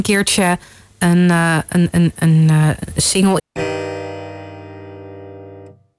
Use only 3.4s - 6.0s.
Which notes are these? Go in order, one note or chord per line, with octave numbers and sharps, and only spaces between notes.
G2 D#3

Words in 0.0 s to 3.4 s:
keertje een, een, een, een single